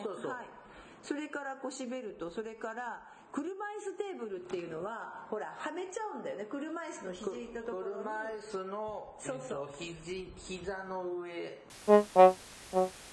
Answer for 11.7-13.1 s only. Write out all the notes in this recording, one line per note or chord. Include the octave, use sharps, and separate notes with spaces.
G#3
F#3
F#3